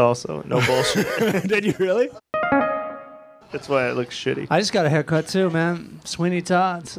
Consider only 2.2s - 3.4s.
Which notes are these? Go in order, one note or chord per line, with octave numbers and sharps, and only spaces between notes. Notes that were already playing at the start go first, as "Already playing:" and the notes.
D#5
F5
C#4
D#5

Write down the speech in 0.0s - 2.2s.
also. No bullshit. Did you really?